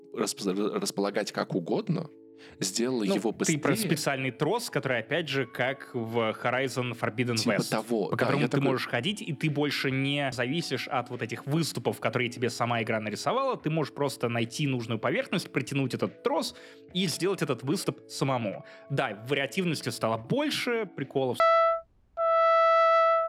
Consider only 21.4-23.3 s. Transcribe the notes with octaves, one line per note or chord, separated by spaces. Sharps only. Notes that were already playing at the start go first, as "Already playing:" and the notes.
Already playing: E5
E5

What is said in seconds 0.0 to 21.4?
располагать как угодно, сделала ну, его быстрее. Ты про специальный трос, который, опять же, как в Horizon Forbidden типа West. того. По да, которому ты такой... можешь ходить, и ты больше не зависишь от вот этих выступов, которые тебе сама игра нарисовала. Ты можешь просто найти нужную поверхность, притянуть этот трос и сделать этот выступ самому. Да, вариативности стало больше, приколов